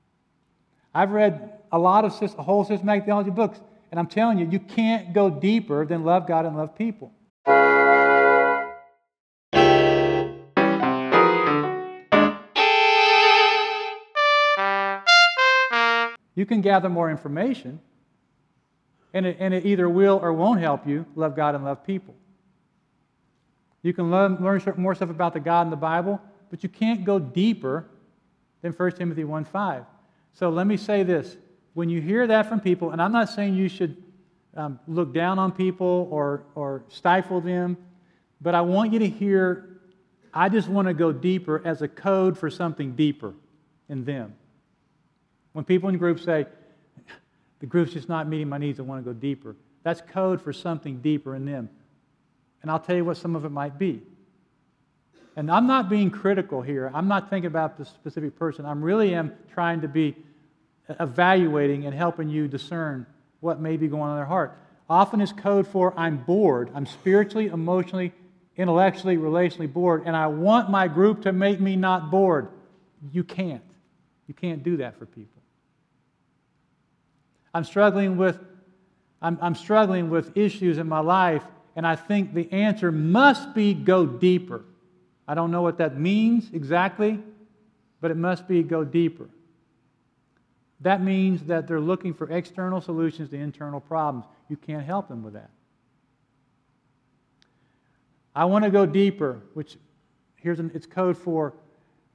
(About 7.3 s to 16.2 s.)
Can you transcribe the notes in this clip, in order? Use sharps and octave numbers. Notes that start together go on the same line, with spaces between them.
C#2 C#3 B4 F5
C#2 D#3 G4 E5
E3 G3 C#4
C3 F#5
E3 F3 F#4 G#4 A#4 B4
D3
F#4
D#2 G#3 D4
G#4 A4 G5
D5
G3
F5
C5
A#3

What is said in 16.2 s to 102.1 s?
You can gather more information, and it, and it either will or won't help you love God and love people. You can learn, learn more stuff about the God in the Bible, but you can't go deeper than 1 Timothy 1 5. So let me say this. When you hear that from people, and I'm not saying you should um, look down on people or, or stifle them, but I want you to hear, I just want to go deeper as a code for something deeper in them. When people in groups say, the group's just not meeting my needs, I want to go deeper, that's code for something deeper in them. And I'll tell you what some of it might be. And I'm not being critical here. I'm not thinking about the specific person. I really am trying to be evaluating and helping you discern what may be going on in their heart. Often it's code for I'm bored. I'm spiritually, emotionally, intellectually, relationally bored, and I want my group to make me not bored. You can't. You can't do that for people. I'm struggling with I'm, I'm struggling with issues in my life, and I think the answer must be go deeper. I don't know what that means exactly, but it must be go deeper. That means that they're looking for external solutions to internal problems. You can't help them with that. I want to go deeper, which here's an, it's code for